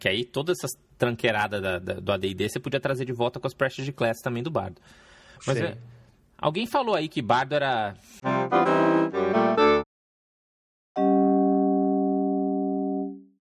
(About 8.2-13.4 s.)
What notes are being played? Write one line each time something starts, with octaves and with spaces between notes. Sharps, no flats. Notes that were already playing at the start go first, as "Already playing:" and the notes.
C3 F3 G3
E3 G3 B3 C4 D4 F4
E3 G3 C4 C#4 D#4 E4
F#2 G3
A#2 G3 A3
D2 D4 A4
G3 C#4 G4 D#5 F#5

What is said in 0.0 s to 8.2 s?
Que aí toda essa tranqueirada da- da- do AD&D você podia trazer de volta com as prestes de classe também do bardo. Mas é, alguém falou aí que bardo era